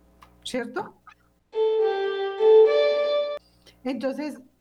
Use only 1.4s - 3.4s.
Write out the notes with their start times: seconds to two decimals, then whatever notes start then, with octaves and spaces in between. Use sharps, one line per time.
1.54 A4
1.82 G4
2.39 A4
2.68 D5